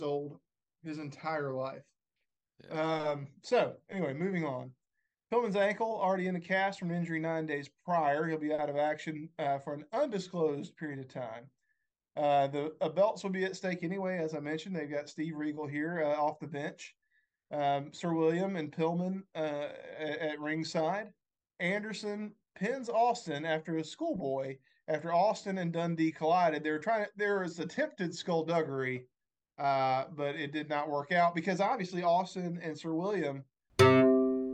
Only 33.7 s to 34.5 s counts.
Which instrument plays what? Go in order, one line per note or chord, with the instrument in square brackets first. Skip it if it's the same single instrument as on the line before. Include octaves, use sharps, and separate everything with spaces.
[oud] C3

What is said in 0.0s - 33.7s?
old his entire life. Yeah. Um. So anyway, moving on. Pillman's ankle already in the cast from injury nine days prior. He'll be out of action uh, for an undisclosed period of time. Uh, the uh, belts will be at stake anyway. As I mentioned, they've got Steve Regal here uh, off the bench, um, Sir William and Pillman uh, at, at ringside. Anderson pins Austin after a schoolboy after Austin and Dundee collided. They were trying there was attempted skullduggery, uh, but it did not work out because obviously Austin and Sir William,